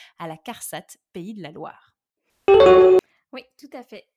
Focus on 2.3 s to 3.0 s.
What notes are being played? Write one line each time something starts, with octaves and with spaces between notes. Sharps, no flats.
G4
A4
C#5
F#4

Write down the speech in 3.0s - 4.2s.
Oui, tout à fait.